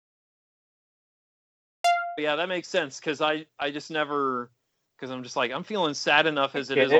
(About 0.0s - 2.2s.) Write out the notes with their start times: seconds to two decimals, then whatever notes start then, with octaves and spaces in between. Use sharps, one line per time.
1.84 F5